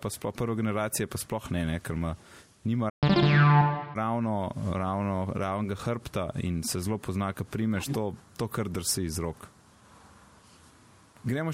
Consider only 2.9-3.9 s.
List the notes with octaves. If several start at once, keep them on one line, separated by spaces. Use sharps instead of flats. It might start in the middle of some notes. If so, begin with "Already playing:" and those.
D3
G3
F4
D3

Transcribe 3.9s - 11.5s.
ravno, ravno ravnega hrbta in se zelo pozna, ko primeš to, to kar drsi iz rok. Gremo